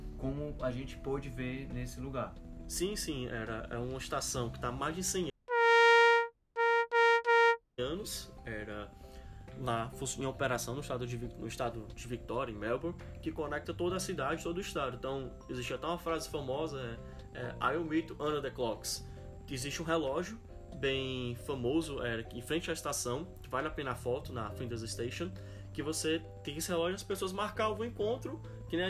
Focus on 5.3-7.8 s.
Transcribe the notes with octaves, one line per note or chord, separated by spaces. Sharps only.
A#4
A#4
A#4
A#4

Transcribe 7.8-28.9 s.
anos, era lá em operação no estado, de, no estado de Victoria, em Melbourne, que conecta toda a cidade, todo o estado. Então, existe até uma frase famosa, é, é I'll meet under the clocks, que existe um relógio bem famoso é, em frente à estação, que vale a pena a foto na Flinders Station, que você tem esse relógio as pessoas marcavam o encontro, que nem a